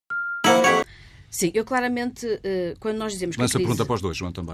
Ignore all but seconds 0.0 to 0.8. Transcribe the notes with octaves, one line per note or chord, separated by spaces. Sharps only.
F6
F3 A#3 E4 C5 E5 F#5 B5
F2 G4 C#5 F#5 C#6 G#6 B6